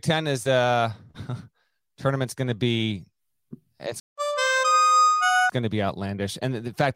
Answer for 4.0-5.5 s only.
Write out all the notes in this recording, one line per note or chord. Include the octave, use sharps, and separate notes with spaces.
D5
C5
D#6
F#5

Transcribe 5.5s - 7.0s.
going to be outlandish, and in fact,